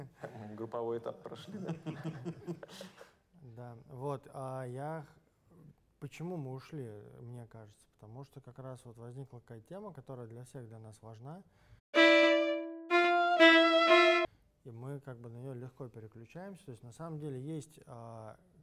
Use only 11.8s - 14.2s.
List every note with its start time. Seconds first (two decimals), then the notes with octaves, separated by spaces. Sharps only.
11.95 E4 D5
12.91 F4 F5
13.39 E4 E5
13.87 F4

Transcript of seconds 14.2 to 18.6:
и мы как бы на нее легко переключаемся. То есть на самом деле есть, а,